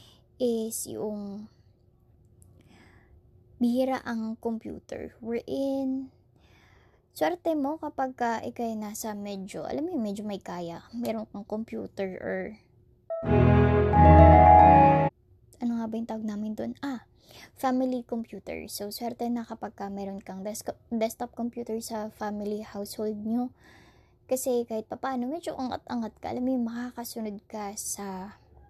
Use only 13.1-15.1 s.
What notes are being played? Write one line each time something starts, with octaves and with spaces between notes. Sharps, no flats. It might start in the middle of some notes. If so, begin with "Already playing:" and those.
Already playing: E5
E2 B2 G#3
E2 D#3 F#3 G#5
D#5
E5
F#5
G#5
G#2 D#3 F#3 C#4 A5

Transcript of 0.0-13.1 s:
is yung bihira ang computer. We're in swerte mo kapag ka ikay nasa medyo, alam mo medyo may kaya. Meron kang computer or